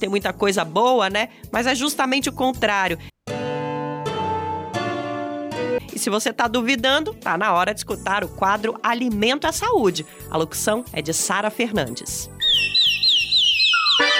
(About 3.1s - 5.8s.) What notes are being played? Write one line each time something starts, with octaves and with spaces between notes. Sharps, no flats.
D3 B3
F#2 D#3 A4
D4 F4 F#4
B3 D#4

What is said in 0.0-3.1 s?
ter muita coisa boa, né? Mas é justamente o contrário.